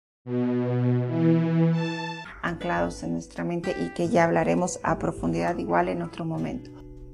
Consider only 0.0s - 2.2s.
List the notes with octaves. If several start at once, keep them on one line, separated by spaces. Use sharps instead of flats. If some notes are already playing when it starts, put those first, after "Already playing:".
B2
E3
A5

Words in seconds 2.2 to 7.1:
anclados en nuestra mente y que ya hablaremos a profundidad igual en otro momento.